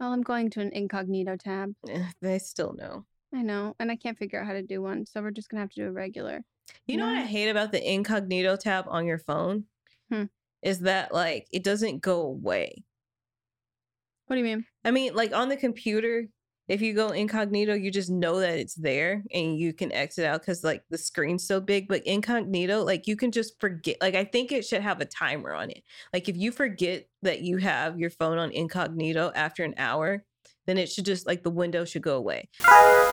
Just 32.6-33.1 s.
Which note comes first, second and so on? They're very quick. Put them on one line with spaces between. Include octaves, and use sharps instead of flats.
F5 B4 G#4 D#5